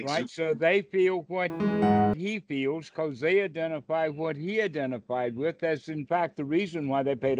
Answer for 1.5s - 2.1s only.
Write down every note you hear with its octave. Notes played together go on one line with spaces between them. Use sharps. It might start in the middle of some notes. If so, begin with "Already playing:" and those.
Already playing: E3
G#3
G#2 F#5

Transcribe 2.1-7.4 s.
he feels because they identify what he identified with. That's in fact the reason why they paid